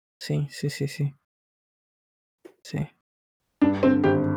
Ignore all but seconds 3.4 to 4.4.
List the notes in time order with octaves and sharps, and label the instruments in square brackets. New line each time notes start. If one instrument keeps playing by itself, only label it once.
[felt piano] G2 [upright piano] D4
[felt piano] D3 [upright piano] C4
[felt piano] G#1 [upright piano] G4